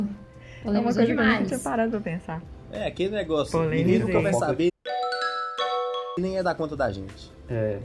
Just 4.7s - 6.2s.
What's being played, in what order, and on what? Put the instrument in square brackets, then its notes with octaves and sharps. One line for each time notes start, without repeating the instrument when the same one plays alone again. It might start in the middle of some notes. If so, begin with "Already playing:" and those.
[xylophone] B4 D5 F#5
E6
F#6
E6 G#6
B4 D5 F#5 C#6 E6
C#6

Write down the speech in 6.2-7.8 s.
e nem é da conta da gente. É,